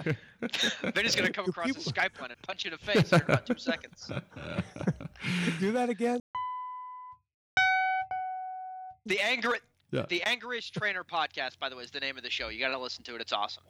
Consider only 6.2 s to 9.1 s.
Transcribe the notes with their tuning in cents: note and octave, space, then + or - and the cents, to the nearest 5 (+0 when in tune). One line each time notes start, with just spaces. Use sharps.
B5 +25
F#5 +30
F#5 +15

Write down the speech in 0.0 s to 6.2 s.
Vinnie's gonna come across a Skype line and punch you in the face in about two seconds. Do that again.